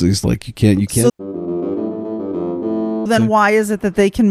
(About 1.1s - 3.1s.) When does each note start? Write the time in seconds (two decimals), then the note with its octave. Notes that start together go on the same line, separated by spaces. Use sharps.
1.19 G2
1.33 F2
1.47 F2
1.61 G2
1.76 A2
1.90 A2
2.04 A2
2.19 G2
2.33 F2
2.61 A2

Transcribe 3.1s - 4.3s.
then why is it that they can